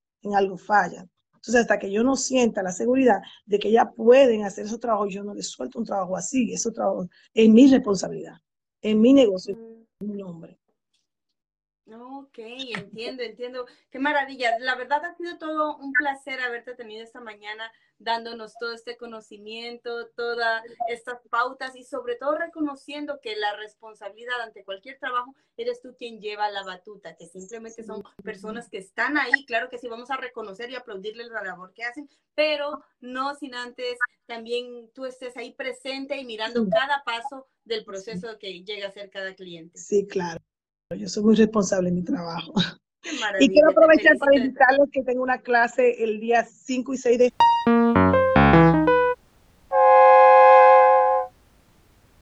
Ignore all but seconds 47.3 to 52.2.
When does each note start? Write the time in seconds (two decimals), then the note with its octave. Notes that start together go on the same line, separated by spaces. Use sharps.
47.40 A#5
47.67 A#3
47.95 F#2
48.13 C5
48.36 C#2
48.53 E3
48.74 D#4
48.87 B4
49.73 C5 F#5 G#5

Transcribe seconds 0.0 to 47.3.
en algo falla. Entonces, hasta que yo no sienta la seguridad de que ya pueden hacer esos trabajos, yo no les suelto un trabajo así. Ese trabajo es mi responsabilidad, es mi negocio, es mi nombre. Ok, entiendo, entiendo. Qué maravilla. La verdad ha sido todo un placer haberte tenido esta mañana dándonos todo este conocimiento, todas estas pautas y sobre todo reconociendo que la responsabilidad ante cualquier trabajo eres tú quien lleva la batuta, que simplemente son personas que están ahí. Claro que sí, vamos a reconocer y aplaudirles la labor que hacen, pero no sin antes también tú estés ahí presente y mirando cada paso del proceso que llega a ser cada cliente. Sí, claro. Yo soy muy responsable en mi trabajo. Y quiero aprovechar para invitarles que tengo una clase el día 5 y 6 de